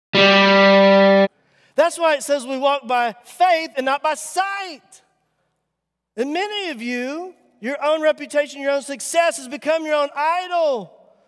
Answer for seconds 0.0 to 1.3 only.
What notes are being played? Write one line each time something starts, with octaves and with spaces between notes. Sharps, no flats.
G3